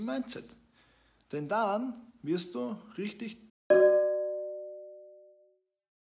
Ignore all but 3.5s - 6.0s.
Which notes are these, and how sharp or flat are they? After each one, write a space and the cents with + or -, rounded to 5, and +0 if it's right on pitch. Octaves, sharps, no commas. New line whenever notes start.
F#4 +15 D5 +30